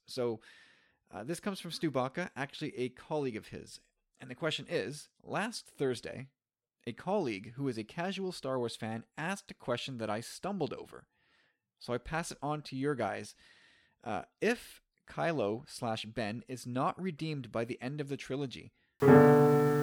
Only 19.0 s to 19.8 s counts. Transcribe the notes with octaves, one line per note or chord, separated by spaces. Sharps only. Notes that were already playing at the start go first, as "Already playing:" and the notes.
C#3
B2 D3